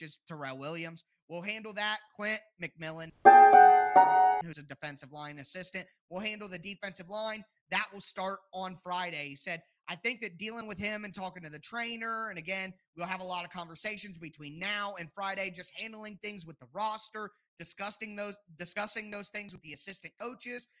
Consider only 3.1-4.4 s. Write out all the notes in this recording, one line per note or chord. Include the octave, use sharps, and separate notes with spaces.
G#4 G5 A5
F#5
F#5 A#5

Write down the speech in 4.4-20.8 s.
who's a defensive line assistant, will handle the defensive line. That will start on Friday. He said, I think that dealing with him and talking to the trainer, and again, we'll have a lot of conversations between now and Friday, just handling things with the roster, discussing those discussing those things with the assistant coaches,